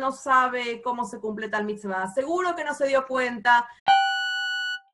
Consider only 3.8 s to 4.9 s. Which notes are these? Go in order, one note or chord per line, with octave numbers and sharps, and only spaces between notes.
G5 F#6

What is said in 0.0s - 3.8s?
no sabe cómo se cumple tal mitzvah, seguro que no se dio cuenta.